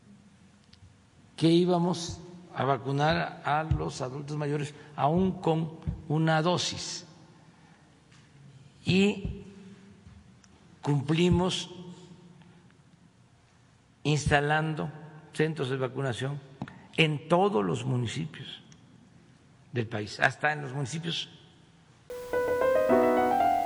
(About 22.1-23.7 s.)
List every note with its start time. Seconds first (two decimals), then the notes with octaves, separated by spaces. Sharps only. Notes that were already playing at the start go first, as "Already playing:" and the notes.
Already playing: B4
22.33 B4
22.48 B4
22.61 C5
22.75 D#5
22.89 B3 D#4 F#4 B4 E5
23.03 E5
23.17 F#5
23.31 G5
23.40 F5
23.44 F#5